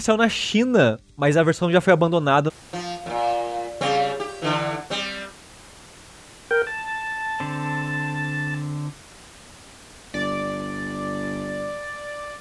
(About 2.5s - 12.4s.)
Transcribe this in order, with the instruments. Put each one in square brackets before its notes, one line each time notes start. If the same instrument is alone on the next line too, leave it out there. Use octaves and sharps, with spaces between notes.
[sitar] F3
F2 A#2
C#3 G3 C4
G4
D3 E3
G3 C4
[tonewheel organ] A#4 G5
A5
[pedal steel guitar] D3 C4
[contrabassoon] G1 [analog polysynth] D5